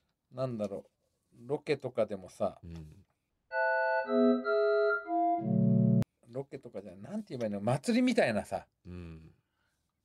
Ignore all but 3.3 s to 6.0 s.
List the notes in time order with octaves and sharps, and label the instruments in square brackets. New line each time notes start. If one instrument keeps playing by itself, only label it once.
[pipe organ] C5 E5 A5 F#6
B3 G#4 C5 E5 E6
G#4 E5 E6 F6
E4 F5
B2 D3 F#3 A3